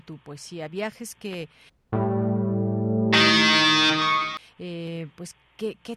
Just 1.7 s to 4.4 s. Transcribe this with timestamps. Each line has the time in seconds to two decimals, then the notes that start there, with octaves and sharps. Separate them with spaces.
1.92 A2 G3
3.14 D#3
3.98 C#6 D#6